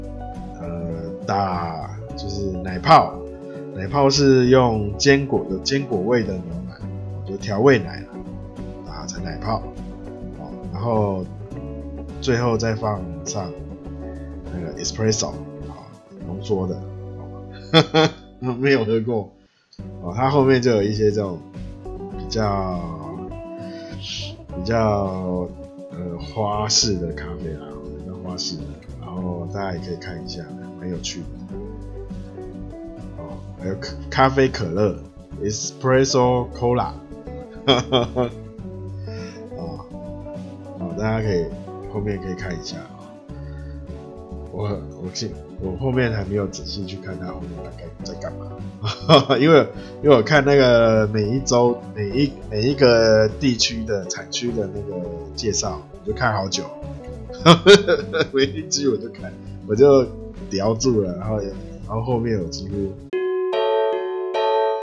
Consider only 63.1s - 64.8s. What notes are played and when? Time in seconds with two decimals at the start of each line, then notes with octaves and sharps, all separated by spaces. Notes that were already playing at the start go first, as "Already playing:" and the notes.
63.13 F#4
63.52 A4 C#5 E5 A5
63.93 F#4
64.34 A4 C#5 E5 A5